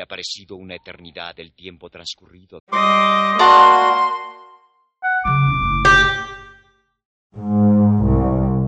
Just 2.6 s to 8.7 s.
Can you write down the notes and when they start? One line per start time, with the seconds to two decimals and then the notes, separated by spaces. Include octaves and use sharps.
2.72 G3 D#5 C6 D6
3.39 A#3 F#4 D5 F#5 A5 C6
5.03 F#5
5.25 C#3 F#3 D6
5.46 E1 C#4
5.61 F#1 A2
5.85 G4
7.35 G#2
8.04 C2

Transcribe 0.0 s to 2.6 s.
parecido una eternidad el tiempo transcurrido